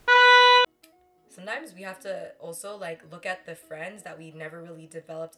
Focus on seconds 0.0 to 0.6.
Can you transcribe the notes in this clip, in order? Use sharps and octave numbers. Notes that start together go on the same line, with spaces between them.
B4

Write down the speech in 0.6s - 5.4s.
sometimes we have to also like look at the friends that we never really developed